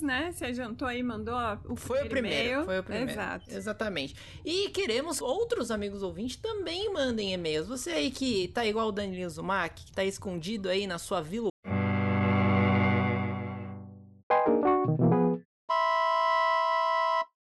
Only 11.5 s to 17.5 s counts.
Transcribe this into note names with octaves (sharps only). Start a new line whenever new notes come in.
G2 B2
B4 D#5 G5 G#5 C6
A#3 D4 D#4 G#4 A#4
D4 F#4 C#6
B2 D#3
B2 E3 A#3
F3 B3 G#4 B4
E5 B5 C6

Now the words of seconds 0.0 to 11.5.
né, se adiantou aí, mandou o Foi o primeiro, foi o primeiro. Exato. Exatamente. E queremos outros amigos ouvintes também mandem e-mails. Você aí que tá igual o Danilinho Zumak, que tá escondido aí na sua vila